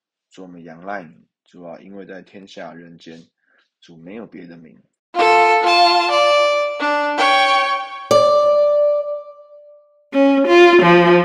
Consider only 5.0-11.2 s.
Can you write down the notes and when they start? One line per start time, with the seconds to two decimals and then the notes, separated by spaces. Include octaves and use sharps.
5.14 F4 A4
5.62 F4 A5
6.10 D5
6.80 D4
7.17 C#5 G5
8.11 D5
10.13 C#4
10.47 F4
10.83 F3